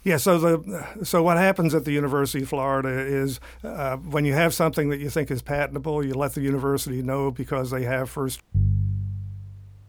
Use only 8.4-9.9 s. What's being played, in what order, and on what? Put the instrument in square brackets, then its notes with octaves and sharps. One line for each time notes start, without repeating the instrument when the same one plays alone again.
[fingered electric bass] G1